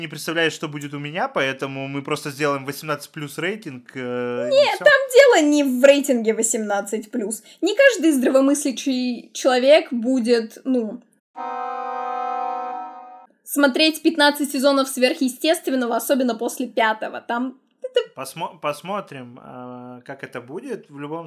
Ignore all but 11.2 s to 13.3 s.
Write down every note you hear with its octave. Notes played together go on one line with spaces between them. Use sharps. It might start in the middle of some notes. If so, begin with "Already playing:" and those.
B3 C4 D#4